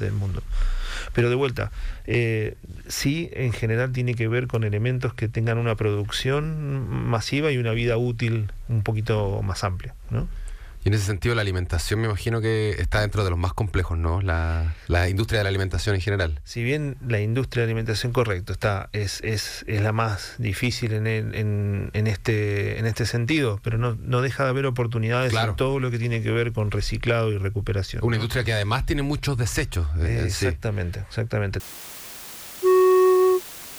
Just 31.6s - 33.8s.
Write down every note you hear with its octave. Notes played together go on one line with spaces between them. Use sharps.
F#4